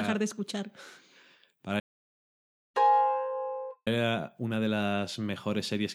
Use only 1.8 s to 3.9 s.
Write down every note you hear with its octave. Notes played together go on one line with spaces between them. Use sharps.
A#4 C5 G#5